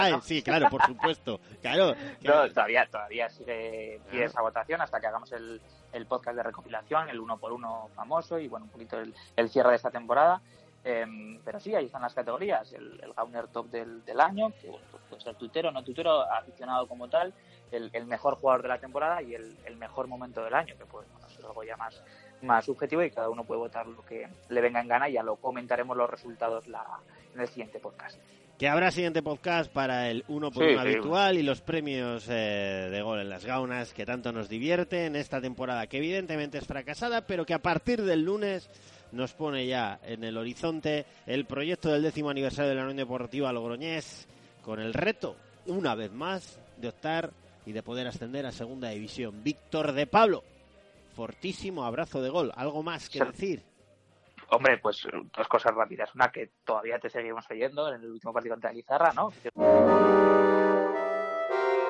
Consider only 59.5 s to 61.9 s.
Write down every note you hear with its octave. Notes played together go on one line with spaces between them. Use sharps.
G2 F#3 G#3 A#3 D#4
G3 D#4 G4 G#4 B4 D5
E5
F#4 G4 A#4 C5 F5 G5